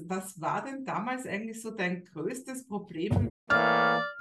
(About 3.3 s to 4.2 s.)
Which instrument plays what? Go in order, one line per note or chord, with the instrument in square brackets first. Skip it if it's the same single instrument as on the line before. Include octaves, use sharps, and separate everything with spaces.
[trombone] A2 [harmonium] E3 A#3 [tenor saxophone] D5 [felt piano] F6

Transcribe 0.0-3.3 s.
Was war denn damals eigentlich so dein größtes Problem?